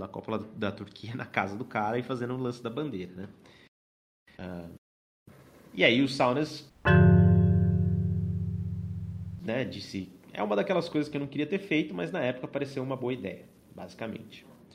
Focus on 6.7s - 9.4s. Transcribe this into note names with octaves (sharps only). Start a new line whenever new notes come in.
F2 G#2 D3 F3 F#4 G6